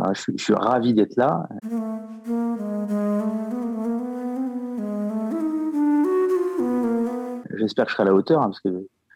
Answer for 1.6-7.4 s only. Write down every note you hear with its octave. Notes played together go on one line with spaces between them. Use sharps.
A3
A#3
A3
A#3
G#3
G#3
A3
B3
A#3
A3
A#3
B3
C4
B3
G#3
A3
E4
D#4
D4
F#4
F#4
F4
B3
A#3
B3